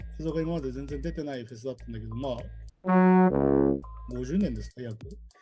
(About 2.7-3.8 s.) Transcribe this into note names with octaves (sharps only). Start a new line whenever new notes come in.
F#3
C#2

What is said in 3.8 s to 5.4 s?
50年ですか、約。